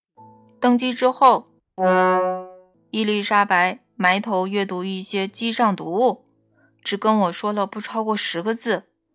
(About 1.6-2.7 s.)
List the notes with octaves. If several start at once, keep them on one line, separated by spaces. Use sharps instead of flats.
F#3